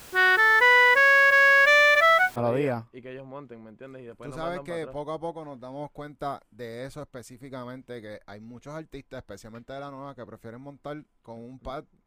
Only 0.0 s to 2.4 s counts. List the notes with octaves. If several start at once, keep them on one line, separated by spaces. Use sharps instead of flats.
F#4
A4
B4
C#5
C#5
D5
D5
E5
F#5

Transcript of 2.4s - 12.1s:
Melodía. Y que ellos monten, ¿me entiendes? Y después Tú nos sabes que poco a poco nos damos cuenta de eso específicamente, que hay muchos artistas, especialmente de la nueva, que prefieren montar con un pad